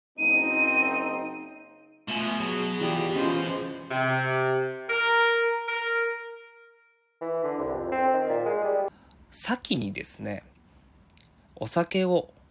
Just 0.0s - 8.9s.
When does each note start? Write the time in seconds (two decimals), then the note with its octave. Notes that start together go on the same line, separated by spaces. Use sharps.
0.18 F#1 C4 D#4 D#7
2.08 B2 A3 F4 E5 G#5
2.40 F#3 G#4
2.81 E3 E4 F4 G4 D5
3.16 E3 C#4 F4 G#4 C5 D#5
3.90 C3
4.89 A#4
5.66 A#4
7.21 E3
7.44 D3
7.58 C2
7.74 F2
7.92 C4
8.14 D#3
8.29 A#2
8.46 G#3
8.64 G3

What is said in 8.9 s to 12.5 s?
先にですね、お酒を